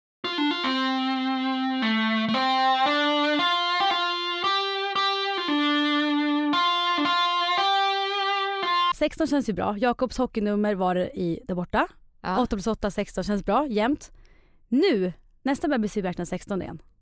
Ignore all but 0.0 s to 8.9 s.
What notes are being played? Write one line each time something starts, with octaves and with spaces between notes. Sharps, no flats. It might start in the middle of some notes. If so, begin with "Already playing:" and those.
F4
D4
F4
C4
A3
A3
C4
D4
F4
G4
F4
G4
G4
F4
D4
F4
D4
F4
G4
F4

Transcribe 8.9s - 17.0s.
16 känns ju bra. Jakobs hockeynummer var det i, där borta. Ja. 8 plus 8, 16 känns bra, jämnt. Nu, nästa bebis är beräknad 16 igen.